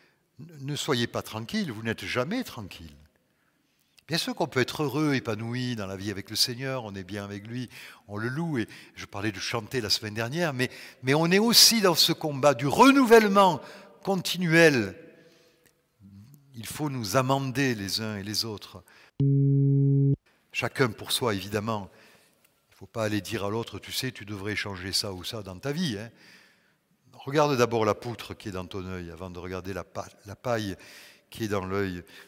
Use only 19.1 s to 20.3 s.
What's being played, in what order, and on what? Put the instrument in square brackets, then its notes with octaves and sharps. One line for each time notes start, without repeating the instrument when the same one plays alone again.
[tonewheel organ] C#3